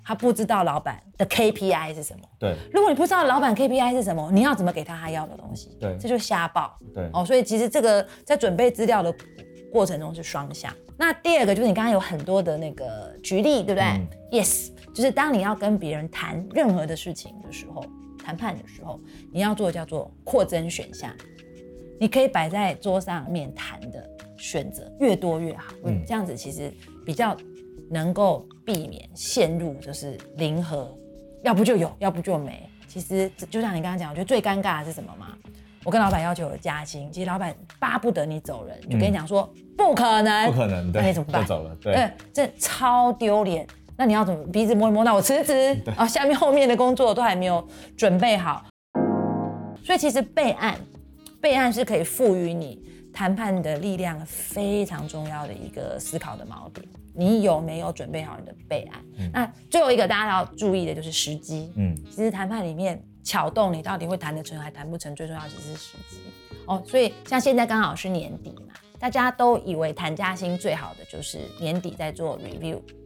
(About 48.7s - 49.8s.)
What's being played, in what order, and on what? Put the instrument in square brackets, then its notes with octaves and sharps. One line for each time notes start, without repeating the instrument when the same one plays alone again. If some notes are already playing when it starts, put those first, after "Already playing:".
[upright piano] G#2 E3 G#3 A#3 C4 F4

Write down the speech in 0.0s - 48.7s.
他不知道老板的 KPI 是什么。对，如果你不知道老板 KPI 是什么，你要怎么给他他要的东西？对，这就瞎报。对，哦，所以其实这个在准备资料的过程中是双向。那第二个就是你刚刚有很多的那个举例，对不对？Yes，就是当你要跟别人谈任何的事情的时候，谈判的时候，你要做叫做扩增选项，你可以摆在桌上面谈的选择越多越好。嗯，这样子其实比较。能够避免陷入就是零和，要不就有，要不就没。其实就像你刚刚讲，我觉得最尴尬的是什么吗？我跟老板要求有加薪，其实老板巴不得你走人，就跟你讲说不可能，不可能，那你怎么办？走了，对，这超丢脸。那你要怎么鼻子摸一摸？那我辞职 啊，下面后面的工作都还没有准备好。